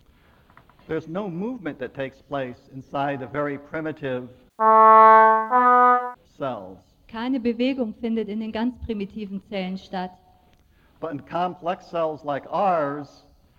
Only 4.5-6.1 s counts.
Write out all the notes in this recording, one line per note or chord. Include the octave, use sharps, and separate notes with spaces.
A3
B3